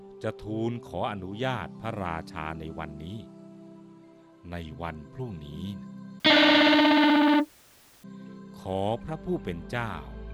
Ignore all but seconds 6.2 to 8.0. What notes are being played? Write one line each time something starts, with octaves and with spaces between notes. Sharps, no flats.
D4 D#4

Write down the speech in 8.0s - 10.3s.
ขอพระผู้เป็นเจ้า